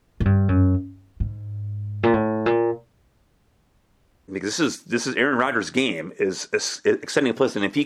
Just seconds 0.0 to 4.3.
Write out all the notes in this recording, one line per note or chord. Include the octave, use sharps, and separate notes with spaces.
G#2
G2
F#2
G#2
A#2
A2
A#2